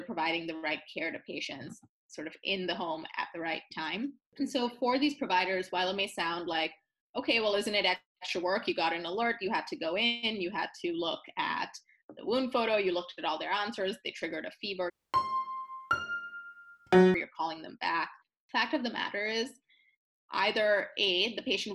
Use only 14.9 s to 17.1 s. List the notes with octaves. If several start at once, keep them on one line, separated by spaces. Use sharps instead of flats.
C6
F6
F#3